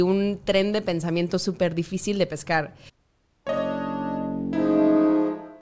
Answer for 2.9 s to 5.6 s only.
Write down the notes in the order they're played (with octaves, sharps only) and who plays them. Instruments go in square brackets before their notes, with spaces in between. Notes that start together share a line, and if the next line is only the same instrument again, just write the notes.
[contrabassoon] F#1 [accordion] D4 [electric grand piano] C#5 D#5
[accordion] F3 G#3 A3 [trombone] D#4 [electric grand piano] E4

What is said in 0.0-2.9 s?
un tren de pensamiento súper difícil de pescar.